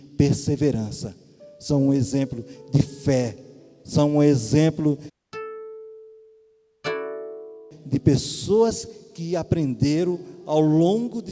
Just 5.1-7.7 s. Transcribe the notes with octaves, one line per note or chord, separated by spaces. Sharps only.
A4
E4 F#4 A4 D5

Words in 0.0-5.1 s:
perseverança, são um exemplo de fé, são um exemplo